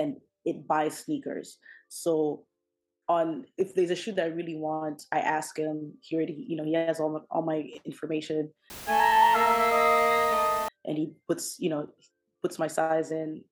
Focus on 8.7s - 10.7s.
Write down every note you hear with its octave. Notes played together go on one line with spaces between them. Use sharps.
A3 G#5
A#5
A5
A#5
A#3 E5
E5
E5
D#5
A3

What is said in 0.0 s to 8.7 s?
and it buys sneakers. So on if there's a shoe that I really want, I ask him. He already, you know, he has all my, all my information,